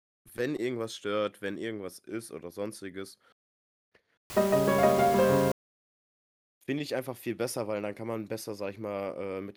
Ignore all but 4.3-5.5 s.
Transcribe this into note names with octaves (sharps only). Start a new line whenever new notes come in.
G3 D#5
C#3 D#5
G3 C#5
F5
G3 D#5
G3 F5
G3 C5
C#3